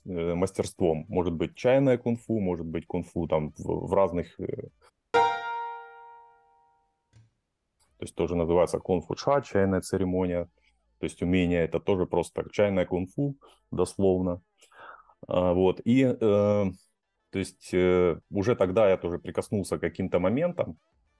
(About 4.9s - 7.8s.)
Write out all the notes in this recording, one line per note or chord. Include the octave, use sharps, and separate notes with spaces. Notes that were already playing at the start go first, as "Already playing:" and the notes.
A#4 F5 G5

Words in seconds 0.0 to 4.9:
мастерством. Может быть чайное кунг-фу, может быть кунг-фу там в, в разных, то